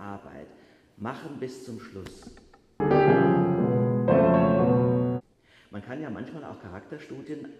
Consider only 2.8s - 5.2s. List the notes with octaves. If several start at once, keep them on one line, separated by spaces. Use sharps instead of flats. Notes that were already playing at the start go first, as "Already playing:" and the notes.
Already playing: D#2 D3 G3 G#4 A4
G4
F#2 C#3 F3 G#4
B2 G#3 B3
F2 C#3 F#3 A3 C5
C#5
B2 F#3 B3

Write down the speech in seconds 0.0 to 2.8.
Arbeit. Machen bis zum Schluss.